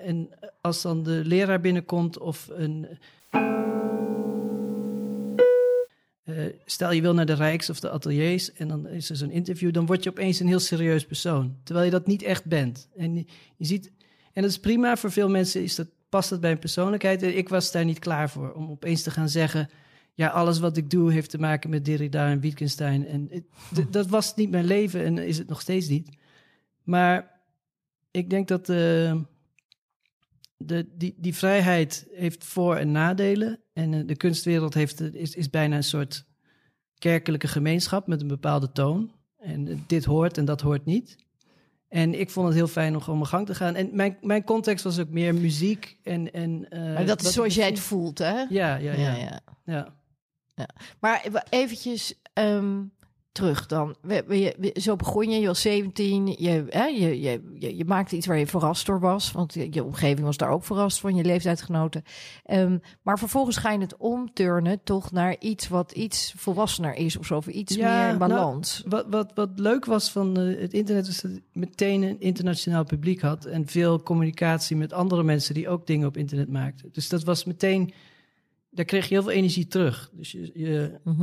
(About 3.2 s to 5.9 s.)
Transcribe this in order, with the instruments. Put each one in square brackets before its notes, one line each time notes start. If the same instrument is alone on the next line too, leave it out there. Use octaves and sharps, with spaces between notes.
[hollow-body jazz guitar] C#2 C3 A3 G#5
B4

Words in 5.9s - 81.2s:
eh, stel je wil naar de Rijks of de ateliers en dan is er zo'n interview, dan word je opeens een heel serieus persoon. Terwijl je dat niet echt bent. En je, je ziet, en dat is prima, voor veel mensen is dat, past dat bij een persoonlijkheid. En ik was daar niet klaar voor om opeens te gaan zeggen, ja, alles wat ik doe heeft te maken met Derrida en Wittgenstein. En het- dat was niet mijn leven en is het nog steeds niet. Maar ik denk dat de, de, die, die vrijheid heeft voor- en nadelen. En eh, de kunstwereld heeft, eh, is, is bijna een soort kerkelijke gemeenschap met een bepaalde toon. En eh, dit hoort en dat hoort niet. En ik vond het heel fijn om gewoon mijn gang te gaan. En mijn, mijn context was ook meer muziek. En, en, eh, Maar dat is zoals jij het voelt, hè? Ja, ja, ja. ja, ja. ja. Maar eventjes ehm, terug dan. We, we- we- zo begon je, je was 17. Je, hè, je, je, je, je maakte iets waar je verrast door was. Want je, je omgeving was daar ook verrast van, je leeftijdsgenoten. Ehm, maar vervolgens ga je het omturnen toch naar iets wat iets volwassener is. Of zo, of iets Ja, meer in nou, balans. Wat, wat, wat leuk was van eh, het internet is dat het meteen een internationaal publiek had. En veel communicatie met andere mensen die ook dingen op internet maakten. Dus dat was meteen, daar kreeg je heel veel energie terug. Dus je, je, Mhm.